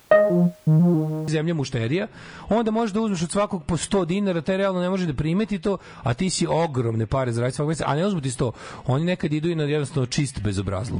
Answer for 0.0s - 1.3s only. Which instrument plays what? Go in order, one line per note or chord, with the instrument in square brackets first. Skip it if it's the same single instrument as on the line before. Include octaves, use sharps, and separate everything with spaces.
[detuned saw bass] G#3 [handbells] D#5
[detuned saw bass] F3
D#3
F3
D#3